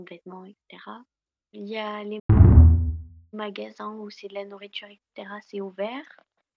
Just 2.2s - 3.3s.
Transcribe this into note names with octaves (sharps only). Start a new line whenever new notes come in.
A2
F#2
A#2
E2